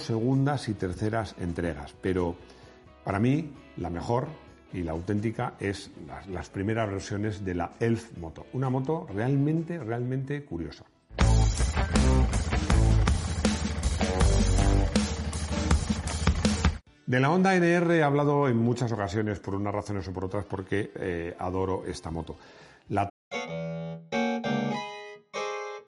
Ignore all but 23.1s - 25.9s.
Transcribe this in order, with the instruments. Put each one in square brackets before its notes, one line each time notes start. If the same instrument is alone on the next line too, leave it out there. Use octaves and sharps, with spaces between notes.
[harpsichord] B3 A4 C#5 F5
E2
A#3 C#4 F#4 A4 G5
C#2 D3 A#3 G5
G#4 D#5 B5
G#4 A4 C5 D5 D#5 C#6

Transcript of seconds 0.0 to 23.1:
segundas y terceras entregas, pero para mí la mejor y la auténtica es las, primeras versiones de la Elf Moto. Una moto realmente, realmente curiosa. De la Honda NR he hablado en muchas ocasiones por unas razones o por otras porque eh, adoro esta moto. La